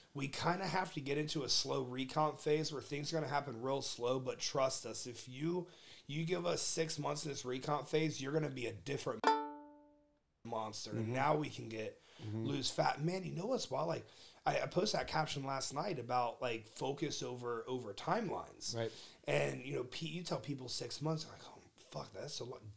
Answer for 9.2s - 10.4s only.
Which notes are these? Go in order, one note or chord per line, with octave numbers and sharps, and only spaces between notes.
D4 A4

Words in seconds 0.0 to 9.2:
we kind of have to get into a slow recomp phase where things are going to happen real slow but trust us if you you give us six months in this recomp phase you're going to be a different